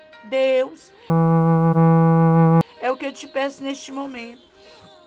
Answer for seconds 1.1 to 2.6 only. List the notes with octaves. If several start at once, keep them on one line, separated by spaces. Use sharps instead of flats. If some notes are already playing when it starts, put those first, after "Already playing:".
Already playing: E3
E3